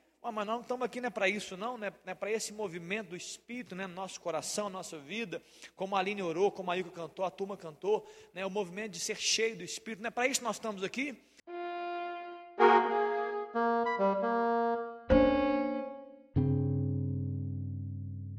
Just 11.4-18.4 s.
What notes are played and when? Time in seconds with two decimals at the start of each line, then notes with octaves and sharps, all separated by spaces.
11.51 F4
12.59 A#3 F#4 G#4 A#4
12.88 A#3 G#4
13.54 A#3
13.86 B5
13.99 G3
14.22 A#3
15.10 A#3 C#4 D4 C5
16.36 G2 C#3 C4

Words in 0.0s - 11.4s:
Oh, mas nós não estamos aqui não é para isso, não, não é, é para esse movimento do Espírito, né, no nosso coração, nossa vida, como a Aline orou, como a Ilka cantou, a turma cantou, né, o movimento de ser cheio do Espírito, não é para isso que nós estamos aqui?